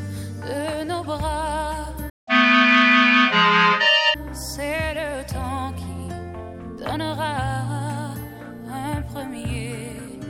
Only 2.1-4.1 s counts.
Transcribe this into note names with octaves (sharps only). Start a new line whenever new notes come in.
A3 B3
F3 G#3 G#4
D5 D#5 A#5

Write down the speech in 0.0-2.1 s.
de nos bras,